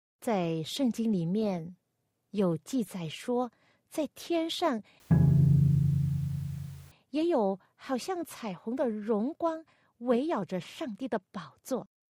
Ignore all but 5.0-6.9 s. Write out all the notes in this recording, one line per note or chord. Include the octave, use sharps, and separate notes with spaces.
G1 F2 C#3 E3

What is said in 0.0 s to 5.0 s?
在圣经里面有记载说，在天上